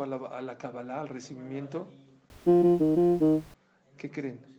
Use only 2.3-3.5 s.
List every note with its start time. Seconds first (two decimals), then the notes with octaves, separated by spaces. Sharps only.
2.47 F3
2.63 F3
2.80 D#3
2.97 F3
3.21 D#3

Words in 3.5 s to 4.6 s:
¿Qué creen?